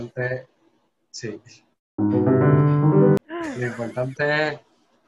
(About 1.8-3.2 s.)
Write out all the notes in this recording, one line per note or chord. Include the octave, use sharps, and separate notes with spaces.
G#2
B2
C3
D3
D#3
G3
B3